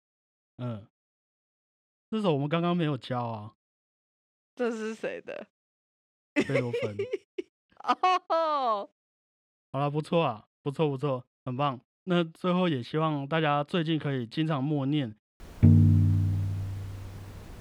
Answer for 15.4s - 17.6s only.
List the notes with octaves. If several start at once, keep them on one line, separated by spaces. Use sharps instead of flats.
G2 D#3 A#3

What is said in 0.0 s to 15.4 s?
嗯，这首我们刚刚没有教啊。这是谁的？贝多芬。哦。好了，不错啊，不错不错，很棒。那最后也希望大家最近可以经常默念